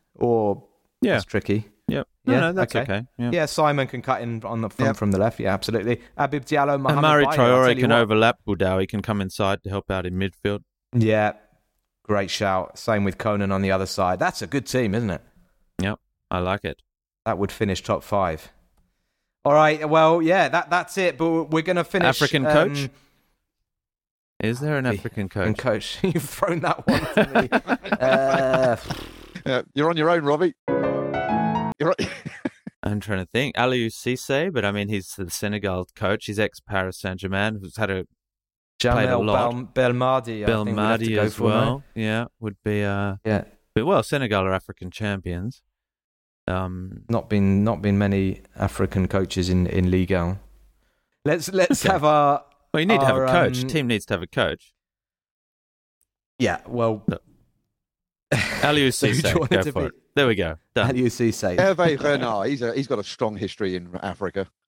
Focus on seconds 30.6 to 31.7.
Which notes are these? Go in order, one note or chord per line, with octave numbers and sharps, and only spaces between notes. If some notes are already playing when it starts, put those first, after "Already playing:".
C#3 F3 G#3 B4 C#5
C5 D5
E5 F#5
A2 E3 A3 F#5 G#5
A#5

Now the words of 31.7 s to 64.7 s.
You're on- I'm trying to think. Aliou Cisse, but I mean, he's the Senegal coach. He's ex Paris Saint Germain, who's had a Djamel. Bel- Belmadi. Belmadi as well. Yeah, would be. Uh, Yeah, but well, Senegal are African champions. Um, not been not been many African coaches in in Ligue 1. Let's let's Okay. have our well, you need to have a coach. um, Team needs to have a coach. yeah. Well, So who do Cisse, you want go it to for be? it. There we go. how Done. do you see say? Hervé Renard, he's, a, he's got a strong history in Africa.